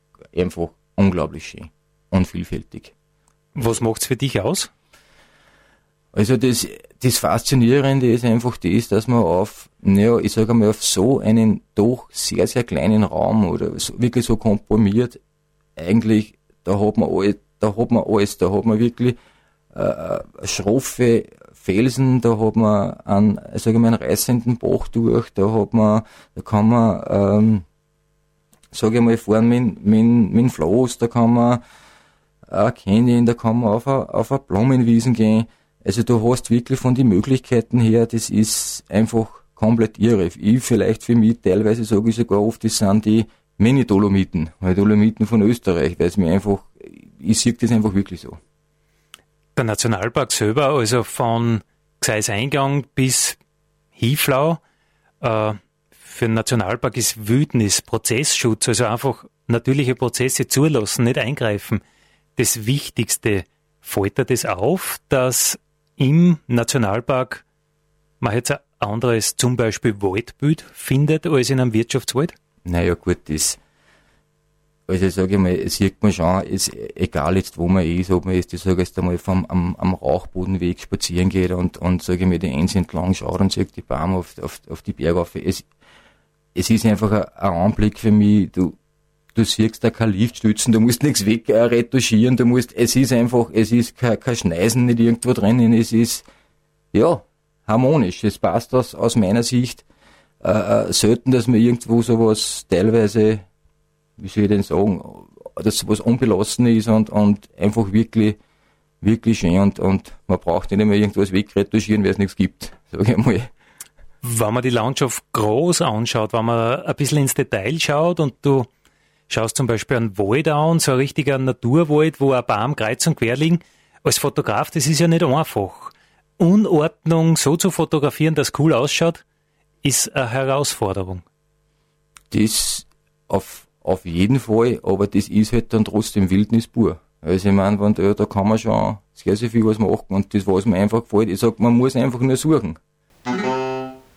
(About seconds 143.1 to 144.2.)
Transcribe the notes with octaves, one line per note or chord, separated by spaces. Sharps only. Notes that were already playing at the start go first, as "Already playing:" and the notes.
B2
F#3
G#3
C3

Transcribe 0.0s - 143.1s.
einfach unglaublich schön und vielfältig. Was macht's für dich aus? Also das, das Faszinierende ist einfach das, dass man auf, naja, ich sage mal, auf so einen doch sehr, sehr kleinen Raum oder so, wirklich so komprimiert, eigentlich, da hat man alles, da hat man alles, da hat man wirklich äh, äh schroffe Felsen, da hat man einen, sage ich mal, einen reißenden Bach durch, da hat man, da kann man, ähm, sage ich mal, fahren mit, mit, mit Floß, da kann man äh, Canyon, da kann man auf eine, auf eine Blumenwiesen gehen. Also du hast wirklich von den Möglichkeiten her, das ist einfach komplett irre. Ich vielleicht für mich teilweise sage ich sogar oft, das sind die Mini-Dolomiten, weil Dolomiten von Österreich, weil es mir einfach, ich sehe das einfach wirklich so. Der Nationalpark selber, also von Gseiseingang bis Hieflau, äh, für den Nationalpark ist Wildnis, Prozessschutz, also einfach natürliche Prozesse zulassen, nicht eingreifen das Wichtigste. Dir das auf, dass im Nationalpark man jetzt ein anderes, zum Beispiel Waldbild findet, als in einem Wirtschaftswald? Naja, gut, das, also sage ich mal, sieht man schon, ist egal jetzt, wo man ist, ob man jetzt, ich sage jetzt einmal vom, am, am Rauchbodenweg spazieren geht und, und sage ich mal, die Eins entlang schaut und sieht die Bäume auf, auf, auf die Berge auf. Es, es ist einfach ein, ein Anblick für mich, du, du siehst da kein Liftstützen, du musst nichts wegretuschieren, äh, du musst, es ist einfach, es ist kein, kein Schneisen nicht irgendwo drinnen, es ist, ja, harmonisch. Es passt aus, aus meiner Sicht äh, äh, selten, dass man irgendwo sowas teilweise, wie soll ich denn sagen, dass sowas unbelassen ist und, und einfach wirklich, wirklich schön und, und man braucht nicht mehr irgendwas wegretuschieren, weil es nichts gibt, sage ich mal. Wenn man die Landschaft groß anschaut, wenn man ein bisschen ins Detail schaut und du schaust zum Beispiel einen Wald an, so ein richtiger Naturwald, wo ein Baum kreuz und quer liegen. Als Fotograf, das ist ja nicht einfach. Unordnung so zu fotografieren, dass cool ausschaut, ist eine Herausforderung. Das auf, auf jeden Fall, aber das ist halt dann trotzdem Wildnis pur. Also ich meine, wenn da, da kann man schon sehr, sehr viel was machen und das, was mir einfach gefällt, ich sag, man muss einfach nur suchen.